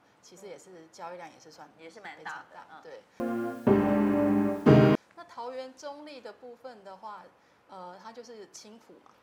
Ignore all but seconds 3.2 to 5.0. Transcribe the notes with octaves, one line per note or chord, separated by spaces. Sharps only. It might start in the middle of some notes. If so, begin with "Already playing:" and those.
Already playing: A#2 C4 F4
A#1 G#2 G3 D4 G4
D2 C3 D#3 G#3 D#4